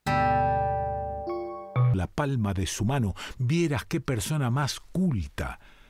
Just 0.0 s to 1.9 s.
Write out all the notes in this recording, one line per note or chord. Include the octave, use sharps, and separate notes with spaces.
D2 G#2 B2 G3 G4 A4
F4 C#6
B2 C#6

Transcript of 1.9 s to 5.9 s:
la palma de su mano. Vieras qué persona más culta.